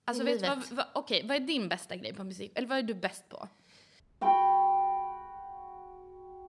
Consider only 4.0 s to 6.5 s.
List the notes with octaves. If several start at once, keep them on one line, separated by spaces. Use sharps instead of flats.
F#4 G5 B5 C#6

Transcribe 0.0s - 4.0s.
Alltså vet vad, vad, okej, vad är din bästa grej på musik? Eller vad är du bäst på?